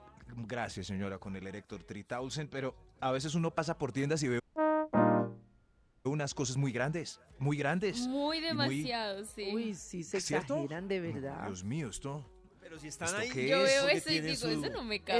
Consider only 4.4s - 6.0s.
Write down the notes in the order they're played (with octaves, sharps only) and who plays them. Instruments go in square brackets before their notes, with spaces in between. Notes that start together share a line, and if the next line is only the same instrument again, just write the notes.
[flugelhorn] D#4
[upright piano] A#2 G3 D4 F4 [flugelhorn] D#4